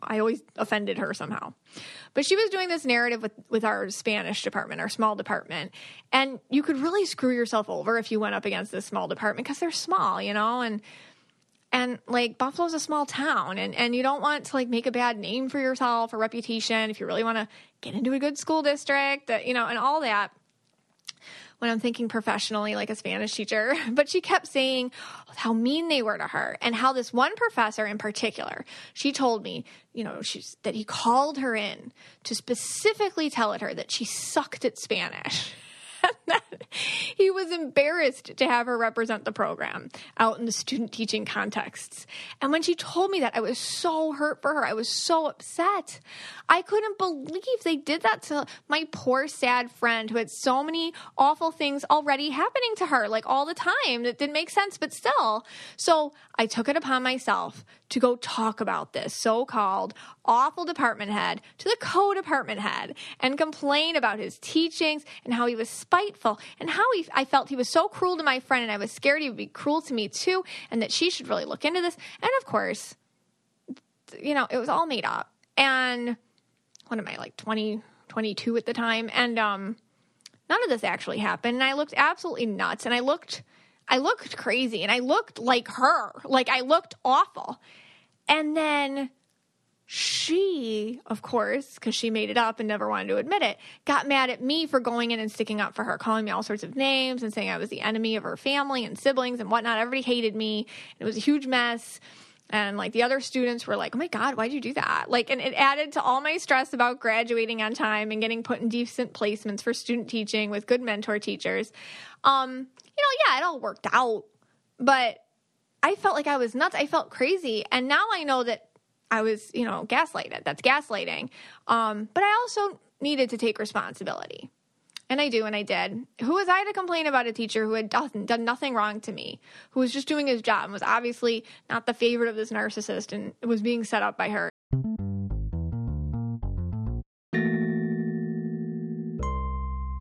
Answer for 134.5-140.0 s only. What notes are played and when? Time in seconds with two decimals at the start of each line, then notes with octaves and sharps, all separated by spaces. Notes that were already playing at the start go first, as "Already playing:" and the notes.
134.73 C3
134.84 A3
134.99 G2
135.30 G#1
135.53 E2
135.72 A#2
135.88 D2
136.13 A#2
136.43 F#1
136.58 F2
136.73 A2
136.86 A#1
137.33 E3 A3 A#3 F#4 A6 A#6
139.19 C2 C6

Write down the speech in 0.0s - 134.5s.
I always offended her somehow. But she was doing this narrative with with our Spanish department, our small department, and you could really screw yourself over if you went up against this small department because they're small, you know, and and like buffalo's a small town and, and you don't want to like make a bad name for yourself or reputation if you really want to get into a good school district that you know and all that when I'm thinking professionally, like a Spanish teacher, but she kept saying how mean they were to her and how this one professor in particular, she told me, you know, she's that he called her in to specifically tell her that she sucked at Spanish. he was embarrassed to have her represent the program out in the student teaching contexts. And when she told me that, I was so hurt for her. I was so upset. I couldn't believe they did that to my poor, sad friend who had so many awful things already happening to her, like all the time. That didn't make sense, but still. So I took it upon myself to go talk about this so called awful department head to the co department head and complain about his teachings and how he was spiteful and how he, I felt he was so cruel to my friend and I was scared he would be cruel to me too and that she should really look into this. And of course, you know, it was all made up. And what am I, like 20, 22 at the time? And um, none of this actually happened. And I looked absolutely nuts and I looked. I looked crazy and I looked like her. Like I looked awful. And then she, of course, because she made it up and never wanted to admit it, got mad at me for going in and sticking up for her, calling me all sorts of names and saying I was the enemy of her family and siblings and whatnot. Everybody hated me. It was a huge mess. And like the other students were like, oh my God, why'd you do that? Like, and it added to all my stress about graduating on time and getting put in decent placements for student teaching with good mentor teachers. Um, you know, yeah, it all worked out, but I felt like I was nuts. I felt crazy. And now I know that I was, you know, gaslighted. That's gaslighting. Um, but I also needed to take responsibility. And I do, and I did. Who was I to complain about a teacher who had done, done nothing wrong to me, who was just doing his job and was obviously not the favorite of this narcissist and was being set up by her?